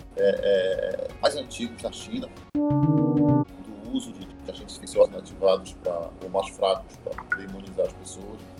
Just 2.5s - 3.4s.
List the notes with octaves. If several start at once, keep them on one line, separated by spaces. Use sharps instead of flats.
D4
C#3
D#3
B3
D4
C3